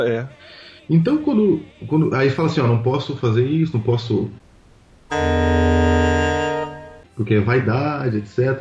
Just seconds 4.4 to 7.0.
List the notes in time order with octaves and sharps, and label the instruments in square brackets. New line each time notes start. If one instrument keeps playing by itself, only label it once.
[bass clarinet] E2 [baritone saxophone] D3 [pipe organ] A#4 D#5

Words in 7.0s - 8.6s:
Porque é vaidade, etc.